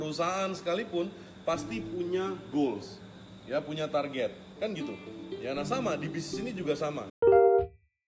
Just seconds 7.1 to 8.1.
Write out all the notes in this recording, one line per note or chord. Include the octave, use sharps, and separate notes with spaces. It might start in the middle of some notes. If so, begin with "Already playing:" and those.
G4 A#4 F5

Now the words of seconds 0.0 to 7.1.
perusahaan sekalipun pasti punya goals. Ya, punya target. Kan gitu. Ya, nah sama di bisnis ini juga sama